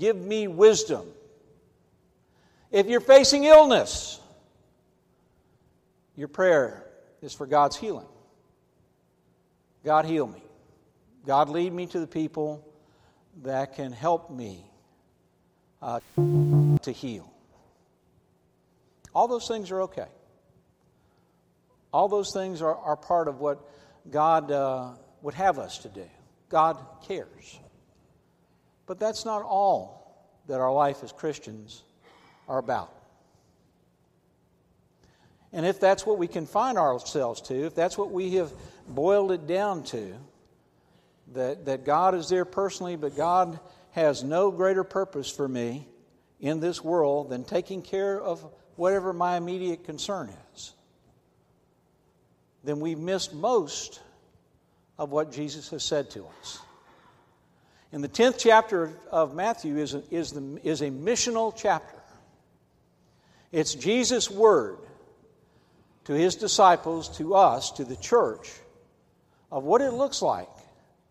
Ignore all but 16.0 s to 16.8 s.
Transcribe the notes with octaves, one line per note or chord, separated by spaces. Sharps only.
D3 F4
D3
D3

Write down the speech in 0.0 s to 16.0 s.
give me wisdom if you're facing illness, your prayer is for God's healing. God, heal me. God, lead me to the people that can help me uh,